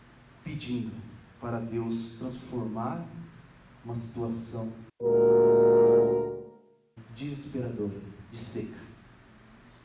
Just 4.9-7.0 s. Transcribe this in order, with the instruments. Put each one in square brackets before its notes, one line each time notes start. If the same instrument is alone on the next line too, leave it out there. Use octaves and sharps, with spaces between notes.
[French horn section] D2 A#2 G#3 F#4 A#4